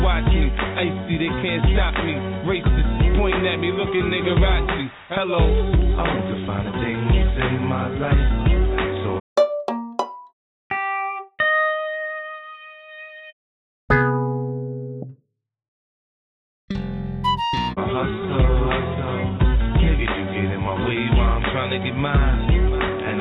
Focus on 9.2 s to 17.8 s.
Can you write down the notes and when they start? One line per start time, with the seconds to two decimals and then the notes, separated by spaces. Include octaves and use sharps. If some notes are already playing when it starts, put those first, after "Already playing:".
9.37 D5
9.68 A#3
9.99 B5
10.71 G4
11.40 D#5
13.90 C3 B3 G#4
16.70 F1 G3
17.24 B5
17.37 A#5
17.53 B1 A#2